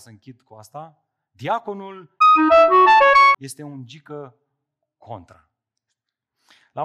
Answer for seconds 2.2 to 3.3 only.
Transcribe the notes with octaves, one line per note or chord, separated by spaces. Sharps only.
D#6
D#4
E5
F#4
A5
C#5
C#6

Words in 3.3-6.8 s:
este un gică contra. La